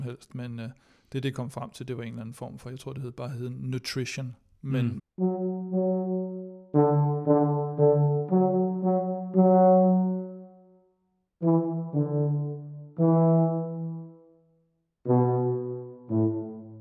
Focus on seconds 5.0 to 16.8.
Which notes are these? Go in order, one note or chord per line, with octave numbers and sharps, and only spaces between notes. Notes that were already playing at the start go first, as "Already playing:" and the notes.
F#3
F#3
D3
D3
D3
F#3
F#3
F#3
E3
D3
E3
B2
A2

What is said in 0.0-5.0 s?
helst, men øh, det det kom frem til, det var en eller anden form for, jeg tror det hed bare hed nutrition, men, mm.